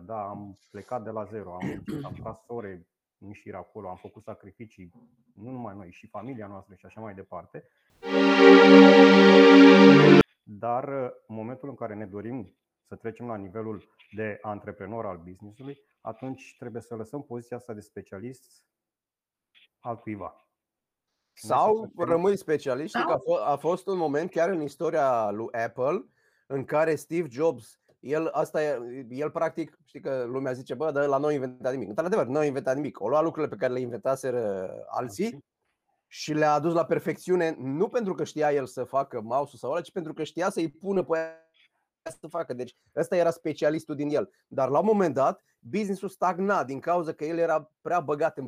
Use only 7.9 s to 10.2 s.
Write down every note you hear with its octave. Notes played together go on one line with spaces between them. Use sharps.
G3 C#4 G4 A#4
D3 G3 D4 F4 A4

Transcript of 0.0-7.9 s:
Da, am plecat de la zero, am, am tras ore în șir acolo, am făcut sacrificii, nu numai noi, și familia noastră și așa mai departe.